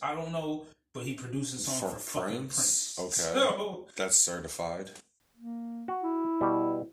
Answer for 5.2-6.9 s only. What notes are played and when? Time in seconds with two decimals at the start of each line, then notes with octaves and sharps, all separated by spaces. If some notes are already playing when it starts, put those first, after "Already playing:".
5.37 A#3
5.88 F#4
6.03 E4
6.41 B2 G3